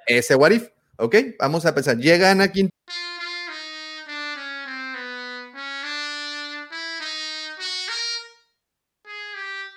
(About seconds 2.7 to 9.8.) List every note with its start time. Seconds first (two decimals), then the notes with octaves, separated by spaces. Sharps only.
2.89 F4
3.19 F4
3.48 D#4
4.07 D4
4.36 C#4
4.66 C4
4.95 B3
5.54 C#4
5.83 D4
6.71 E4
7.00 D#4
7.59 F#4
7.89 A#4
9.07 G#4
9.36 G4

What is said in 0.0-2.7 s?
ese what if, ¿ok? Vamos a pensar. Llega Anakin,